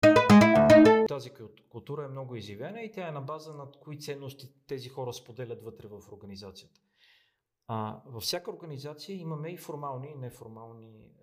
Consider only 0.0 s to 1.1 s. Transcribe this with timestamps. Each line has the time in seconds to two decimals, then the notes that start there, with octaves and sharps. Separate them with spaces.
0.03 D#4
0.16 B4
0.30 G#3
0.41 E4
0.55 D2
0.70 D#4
0.85 A4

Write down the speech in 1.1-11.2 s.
тази култура е много изявена и тя е на база на кои ценности тези хора споделят вътре в организацията. А, във всяка организация имаме и формални и неформални